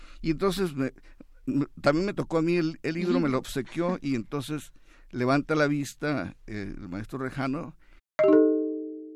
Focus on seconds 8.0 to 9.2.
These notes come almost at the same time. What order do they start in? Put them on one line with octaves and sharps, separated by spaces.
D#5 G4 D#4 A4